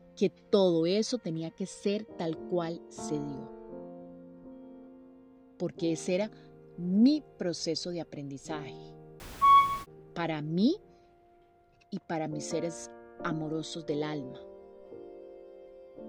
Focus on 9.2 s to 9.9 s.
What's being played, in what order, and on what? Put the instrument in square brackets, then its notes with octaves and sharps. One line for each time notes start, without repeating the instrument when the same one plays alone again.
[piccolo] C#6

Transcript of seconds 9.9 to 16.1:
para mí y para mis seres amorosos del alma.